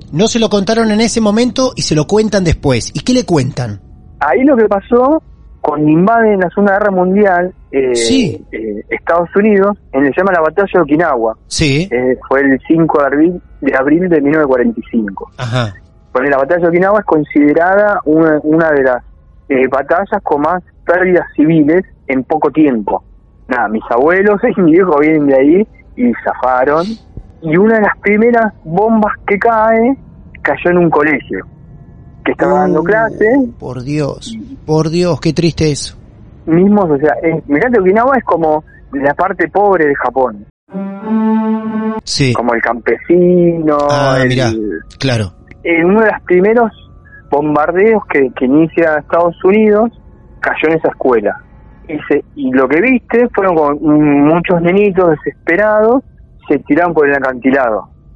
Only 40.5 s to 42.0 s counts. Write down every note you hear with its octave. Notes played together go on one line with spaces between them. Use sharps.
G3
A3
A3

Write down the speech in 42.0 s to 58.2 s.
Sí. Como el campesino. Ah, el- mirá. Claro. en uno de los primeros bombardeos que, que inicia Estados Unidos, cayó en esa escuela. Y, se- y lo que viste fueron con muchos nenitos desesperados, se tiraron por el acantilado.